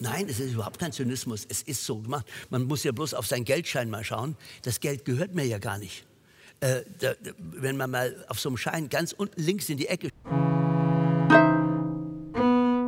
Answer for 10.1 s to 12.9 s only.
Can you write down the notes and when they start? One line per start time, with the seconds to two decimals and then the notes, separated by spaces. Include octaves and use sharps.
10.27 C#3 E3
11.30 D#4 C5 E5
12.36 B3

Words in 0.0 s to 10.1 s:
Nein, es ist überhaupt kein Zynismus. Es ist so gemacht. Man muss ja bloß auf seinen Geldschein mal schauen. Das Geld gehört mir ja gar nicht. Äh, da, wenn man mal auf so einem Schein ganz unten links in die Ecke